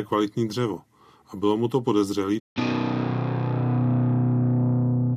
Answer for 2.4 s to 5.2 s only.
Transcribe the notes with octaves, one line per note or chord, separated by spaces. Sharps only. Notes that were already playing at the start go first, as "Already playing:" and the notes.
B2 D#3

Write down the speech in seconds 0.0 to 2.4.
kvalitní dřevo. A bylo mu to podezřelý,